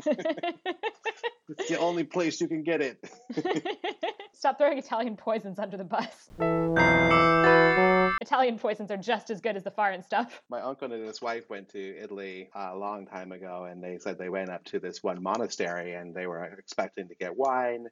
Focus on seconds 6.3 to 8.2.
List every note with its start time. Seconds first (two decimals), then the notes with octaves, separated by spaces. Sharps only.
6.40 E3 A4 E5
6.76 B1 F2 A#5 G6 C7
7.11 D6 E6 C#7
7.44 F#4 B4 A6
7.77 F#3